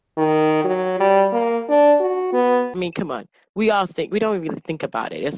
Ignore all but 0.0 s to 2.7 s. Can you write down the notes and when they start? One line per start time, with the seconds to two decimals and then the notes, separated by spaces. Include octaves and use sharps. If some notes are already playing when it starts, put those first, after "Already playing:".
0.17 D#3
0.64 F#3
1.00 G3
1.33 A#3
1.69 D4
2.00 F#4
2.33 B3